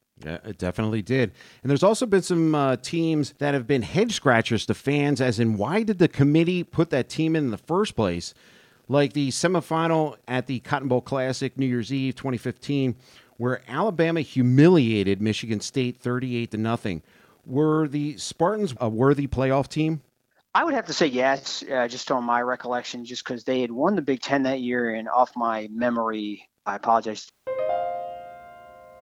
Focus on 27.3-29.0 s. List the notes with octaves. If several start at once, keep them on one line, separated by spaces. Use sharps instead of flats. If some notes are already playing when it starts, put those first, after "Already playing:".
C5
D#5
F5